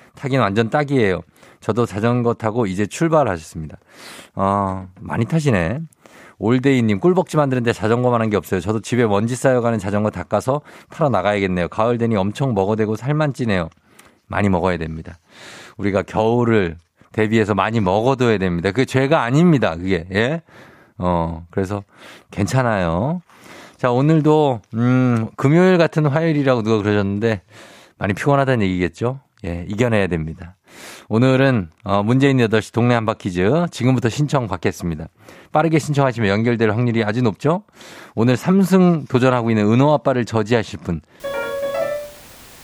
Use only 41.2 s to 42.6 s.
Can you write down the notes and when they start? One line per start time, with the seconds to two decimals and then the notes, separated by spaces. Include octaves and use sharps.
41.24 C#5
41.34 A#4
41.43 C#5
41.62 C#5
41.74 E5
41.81 D5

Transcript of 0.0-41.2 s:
타기는 완전 딱이에요. 저도 자전거 타고 이제 출발하셨습니다. 어, 많이 타시네. 올데이님, 꿀벅지 만드는데 자전거만 한 게 없어요. 저도 집에 먼지 쌓여가는 자전거 닦아서 타러 나가야겠네요. 가을 되니 엄청 먹어대고 살만 찌네요. 많이 먹어야 됩니다. 우리가 겨울을 대비해서 많이 먹어둬야 됩니다. 그게 죄가 아닙니다. 그게, 예? 어, 그래서 괜찮아요. 자, 오늘도, 음, 금요일 같은 화요일이라고 누가 그러셨는데, 많이 피곤하다는 얘기겠죠? 예, 이겨내야 됩니다. 오늘은, 어, 문재인 8시 동네 한바 퀴즈 지금부터 신청 받겠습니다. 빠르게 신청하시면 연결될 확률이 아주 높죠? 오늘 3승 도전하고 있는 은호 아빠를 저지하실 분,